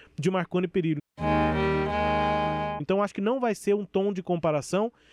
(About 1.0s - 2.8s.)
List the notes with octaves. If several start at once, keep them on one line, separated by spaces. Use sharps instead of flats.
D#2 D#3 G#3
G3
D#2 D#3 G#3